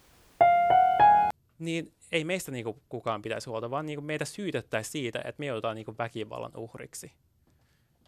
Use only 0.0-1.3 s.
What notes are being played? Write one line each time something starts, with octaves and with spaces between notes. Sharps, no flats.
F5
F#5
G#5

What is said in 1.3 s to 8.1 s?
niin ei meistä niin kuin kukaan pitäisi huolta, vaan niin kuin meitä syytettäisiin siitä, että me joudutaan niin kuin väkivallan uhriksi.